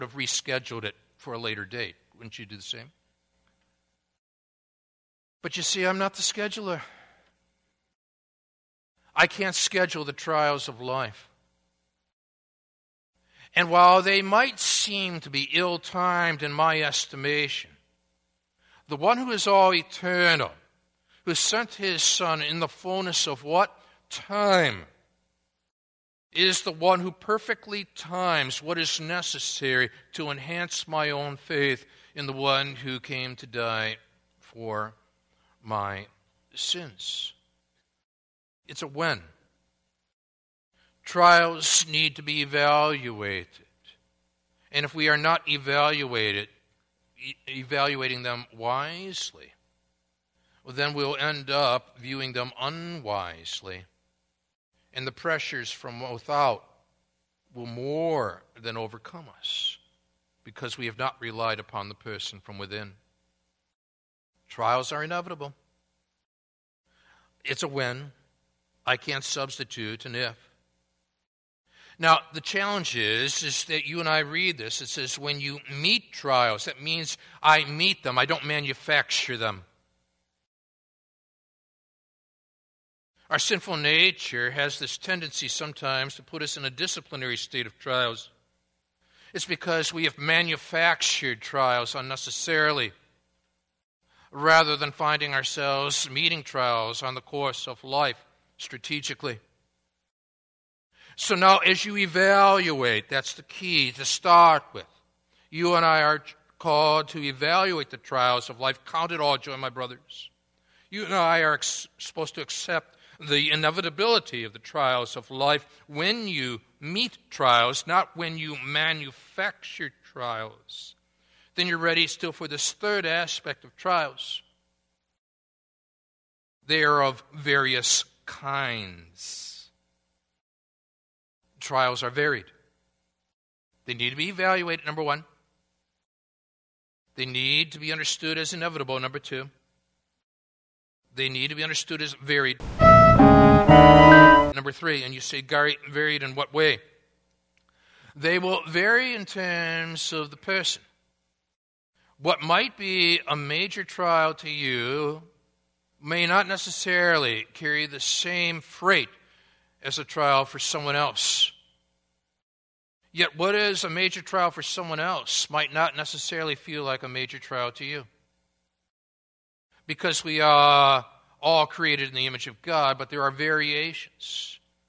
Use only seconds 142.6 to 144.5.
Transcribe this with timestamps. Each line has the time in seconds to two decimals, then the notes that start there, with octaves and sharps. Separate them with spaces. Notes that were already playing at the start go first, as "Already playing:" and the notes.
142.81 D1 A#1 E5
143.19 D#1 D2 G#3 C#4 G5
143.69 D2 D3 D#3 D#5 F#5 A#5 B5
144.07 D#4 G6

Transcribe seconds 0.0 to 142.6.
have rescheduled it for a later date. Wouldn't you do the same? But you see, I'm not the scheduler. I can't schedule the trials of life. And while they might seem to be ill timed in my estimation, the one who is all eternal, who sent his Son in the fullness of what? Time. Is the one who perfectly times what is necessary to enhance my own faith in the one who came to die for my sins. It's a when. Trials need to be evaluated. And if we are not evaluated, evaluating them wisely, well, then we'll end up viewing them unwisely. And the pressures from without will more than overcome us because we have not relied upon the person from within. Trials are inevitable. It's a when. I can't substitute an if. Now, the challenge is, is that you and I read this. It says, when you meet trials, that means I meet them, I don't manufacture them. Our sinful nature has this tendency sometimes to put us in a disciplinary state of trials. It's because we have manufactured trials unnecessarily rather than finding ourselves meeting trials on the course of life strategically. So now, as you evaluate, that's the key to start with. You and I are called to evaluate the trials of life. Count it all joy, my brothers. You and I are ex- supposed to accept the inevitability of the trials of life when you meet trials, not when you manufacture trials. Then you're ready still for this third aspect of trials. They are of various kinds. Trials are varied. They need to be evaluated, number one. They need to be understood as inevitable, number two. They need to be understood as varied.